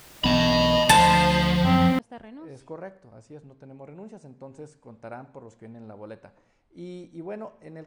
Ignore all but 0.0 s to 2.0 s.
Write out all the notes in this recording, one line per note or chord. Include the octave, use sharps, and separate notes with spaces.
B1 E3 B3 D#5 A5 B5
D2 F3 C5 A5
F#2 C4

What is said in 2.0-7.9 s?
esta renuncia. Es correcto, así es, no tenemos renuncias, entonces contarán por los que vienen en la boleta. Y, y bueno, en el